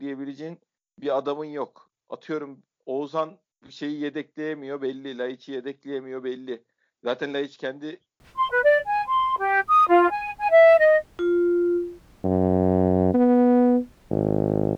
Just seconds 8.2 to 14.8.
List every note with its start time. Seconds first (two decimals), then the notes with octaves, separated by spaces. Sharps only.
8.36 C6
8.50 B4
8.63 D5
8.87 G#5
9.08 C6
9.38 G4
9.68 D#6
9.88 F4
10.11 G#5
10.38 G#5
10.52 E5
10.79 D#5
11.19 F4
12.24 F#2
13.14 B3
14.11 G#1